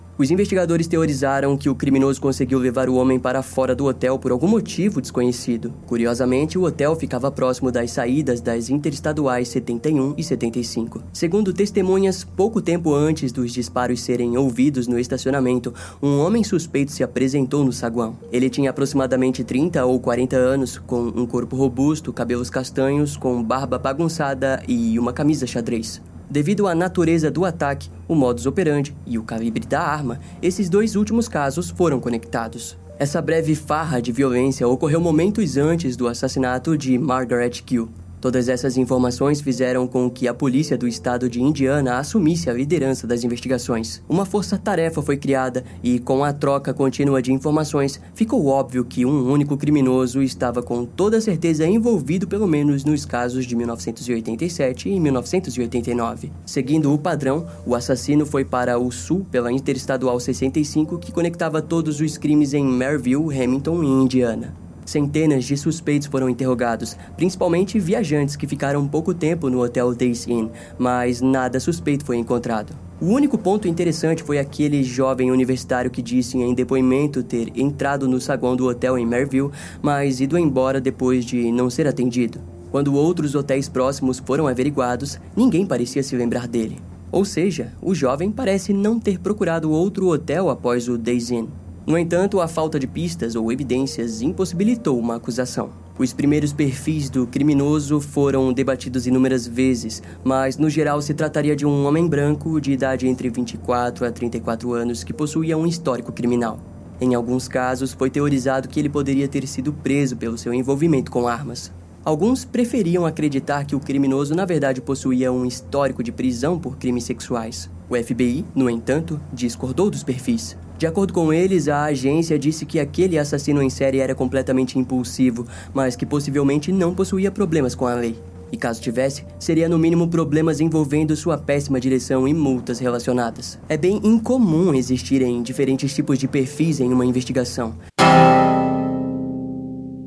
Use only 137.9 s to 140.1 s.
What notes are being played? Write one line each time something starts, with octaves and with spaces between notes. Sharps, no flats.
E2 C3 G3 A4 D#5 E5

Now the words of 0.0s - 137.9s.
Os investigadores teorizaram que o criminoso conseguiu levar o homem para fora do hotel por algum motivo desconhecido. Curiosamente, o hotel ficava próximo das saídas das interestaduais 71 e 75. Segundo testemunhas, pouco tempo antes dos disparos serem ouvidos no estacionamento, um homem suspeito se apresentou no saguão. Ele tinha aproximadamente 30 ou 40 anos, com um corpo robusto, cabelos castanhos, com barba bagunçada e uma camisa xadrez. Devido à natureza do ataque, o modus operandi e o calibre da arma, esses dois últimos casos foram conectados. Essa breve farra de violência ocorreu momentos antes do assassinato de Margaret Gill. Todas essas informações fizeram com que a polícia do estado de Indiana assumisse a liderança das investigações. Uma força-tarefa foi criada e, com a troca contínua de informações, ficou óbvio que um único criminoso estava com toda certeza envolvido pelo menos nos casos de 1987 e 1989. Seguindo o padrão, o assassino foi para o sul pela Interestadual 65 que conectava todos os crimes em Maryville, Hamilton e Indiana. Centenas de suspeitos foram interrogados, principalmente viajantes que ficaram pouco tempo no hotel Days Inn, mas nada suspeito foi encontrado. O único ponto interessante foi aquele jovem universitário que disse em depoimento ter entrado no saguão do hotel em Maryville, mas ido embora depois de não ser atendido. Quando outros hotéis próximos foram averiguados, ninguém parecia se lembrar dele. Ou seja, o jovem parece não ter procurado outro hotel após o Days Inn. No entanto, a falta de pistas ou evidências impossibilitou uma acusação. Os primeiros perfis do criminoso foram debatidos inúmeras vezes, mas no geral se trataria de um homem branco de idade entre 24 a 34 anos que possuía um histórico criminal. Em alguns casos, foi teorizado que ele poderia ter sido preso pelo seu envolvimento com armas. Alguns preferiam acreditar que o criminoso na verdade possuía um histórico de prisão por crimes sexuais. O FBI, no entanto, discordou dos perfis. De acordo com eles, a agência disse que aquele assassino em série era completamente impulsivo, mas que possivelmente não possuía problemas com a lei. E caso tivesse, seria no mínimo problemas envolvendo sua péssima direção e multas relacionadas. É bem incomum existirem diferentes tipos de perfis em uma investigação.